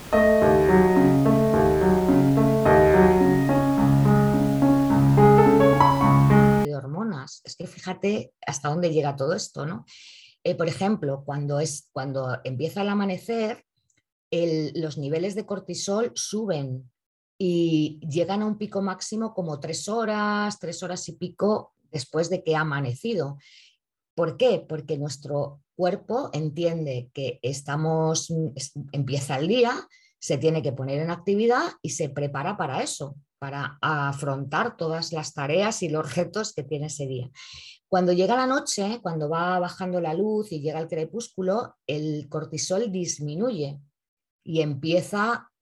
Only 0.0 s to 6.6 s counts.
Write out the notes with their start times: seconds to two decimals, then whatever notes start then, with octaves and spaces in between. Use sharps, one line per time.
0.13 A3 D#5
0.42 D#2
0.69 F#3
0.96 C#3
1.26 A3
1.53 D#2
1.81 F#3
2.09 C#3
2.37 A3
2.65 D#2 D#5
2.94 F#3
3.21 C#3
3.49 C#4
3.77 C#2
4.05 G#3
4.34 C#3
4.62 C#4
4.90 C#2
5.17 G#3 G#4
5.38 A4
5.46 C#3
5.60 C#5
5.73 C#4
5.80 B5
6.01 C#2 C#6
6.30 G#3